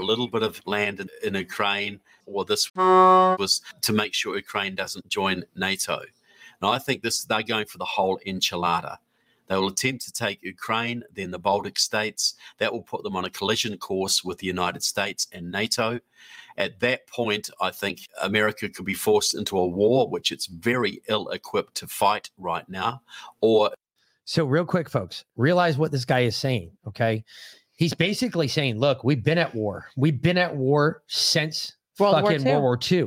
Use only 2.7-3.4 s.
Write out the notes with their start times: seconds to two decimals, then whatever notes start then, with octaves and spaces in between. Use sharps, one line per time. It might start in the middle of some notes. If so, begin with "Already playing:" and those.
2.78 F#3